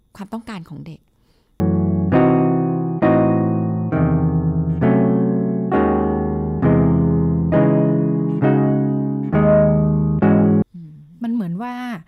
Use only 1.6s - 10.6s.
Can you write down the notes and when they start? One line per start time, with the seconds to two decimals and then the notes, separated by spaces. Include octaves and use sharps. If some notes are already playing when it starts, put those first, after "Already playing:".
Already playing: F#2 E3 A3 C#4 F#4
2.12 C3 E3 C4 D#4 F#4
3.02 A2 E3 C4 D#4 F#4
3.92 E2 C3 D#3
4.81 C3 F#3 A3 C#4
5.72 D#2 D#3 G#3 C#4 F#4
6.62 E2 C3 E3 G#3
7.52 C#3 E3 G#3 D#4
8.42 C#3 G#3 D#4 F#4
9.33 D#2 D#3 G#3 D#4
10.22 G#2 E3 G#3 C#4 F#4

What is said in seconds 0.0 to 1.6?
ความต้องการของเด็ก